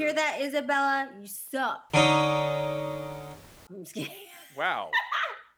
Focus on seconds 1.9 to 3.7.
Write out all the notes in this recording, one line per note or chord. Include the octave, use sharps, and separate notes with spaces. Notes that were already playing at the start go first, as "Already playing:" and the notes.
D3 C#4 D#4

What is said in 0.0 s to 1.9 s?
Hear that, Isabella? You suck.